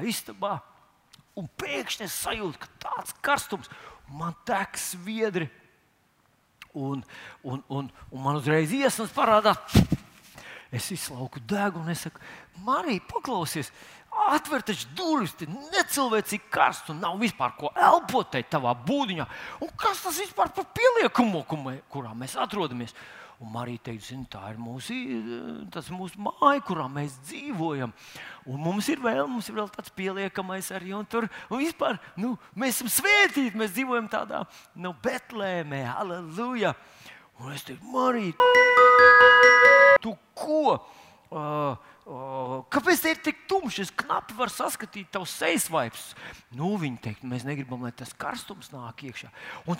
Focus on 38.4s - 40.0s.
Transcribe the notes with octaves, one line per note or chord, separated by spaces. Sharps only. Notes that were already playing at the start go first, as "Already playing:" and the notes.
Already playing: B4 B5
B6
D#6
G#6
B5
B6
C#5 B6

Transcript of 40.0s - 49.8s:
tu ko? Uh, Kāpēc te ir tik tumšs? Es knapi varu saskatīt tavus sejas vaipus. Nu, viņi teikt, mēs negribam, lai tas karstums nāk iekšā. Un